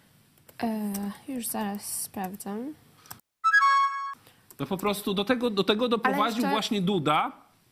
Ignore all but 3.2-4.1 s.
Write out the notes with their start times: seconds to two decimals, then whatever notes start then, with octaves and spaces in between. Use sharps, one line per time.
3.44 E6
3.52 G#6
3.61 C#6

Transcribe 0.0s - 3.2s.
E, już zaraz sprawdzam.